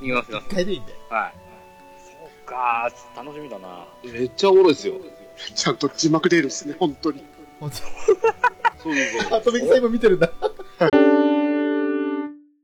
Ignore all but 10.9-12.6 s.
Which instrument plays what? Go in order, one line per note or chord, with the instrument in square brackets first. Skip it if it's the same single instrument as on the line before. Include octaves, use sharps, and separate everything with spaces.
[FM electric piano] C#4 G4 A4 [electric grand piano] D4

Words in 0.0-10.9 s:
見ます見ます一回でいいんで。はい。そうかー、楽しみだな。めっちゃおもろいですよ。ちゃんと字幕出るんですね、本当に。本当そうそうそう。あとめきさん今見てるんだ。